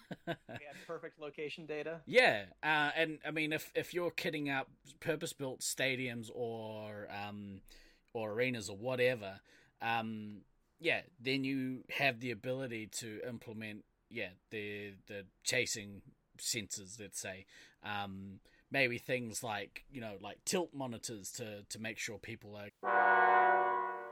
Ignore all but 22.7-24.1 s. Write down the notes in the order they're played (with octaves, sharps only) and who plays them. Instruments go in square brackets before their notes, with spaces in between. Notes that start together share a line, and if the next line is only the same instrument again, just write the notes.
[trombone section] G2 A#2 F#4 B4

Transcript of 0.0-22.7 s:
had perfect location data. Yeah, uh, and I mean, if if you're kidding out purpose-built stadiums or um, or arenas or whatever, um, yeah, then you have the ability to implement yeah the the chasing sensors. Let's say um, maybe things like you know like tilt monitors to to make sure people are